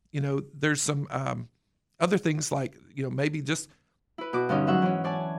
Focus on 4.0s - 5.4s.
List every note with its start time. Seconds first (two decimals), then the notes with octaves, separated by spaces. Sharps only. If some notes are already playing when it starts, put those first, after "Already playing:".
4.18 E4 B4
4.33 B2 F#4 D6
4.49 G2 D3 C#4 D#4
4.67 G#2 F#3 G#3 E5 F#5 C#6
4.82 E3 C#4
5.04 C#5 D5 G#5 A5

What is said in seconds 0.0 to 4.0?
you know, there's some um, other things like you know maybe just